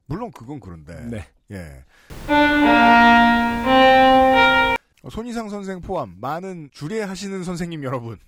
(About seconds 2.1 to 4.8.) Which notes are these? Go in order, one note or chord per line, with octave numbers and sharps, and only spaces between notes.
D4
A#3
C4
A#4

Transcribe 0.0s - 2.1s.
물론 그건 그런데. 네. 예.